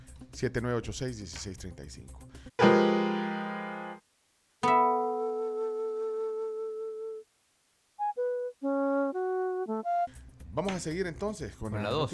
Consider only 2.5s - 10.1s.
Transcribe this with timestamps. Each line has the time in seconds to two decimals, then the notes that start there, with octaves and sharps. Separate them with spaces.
2.59 F3 G#3 G4 G#4 A#4 B4
4.63 B3 A4 E5
7.99 G#5
8.17 B4
8.62 C#4
9.14 F#4
9.67 A3
9.84 F5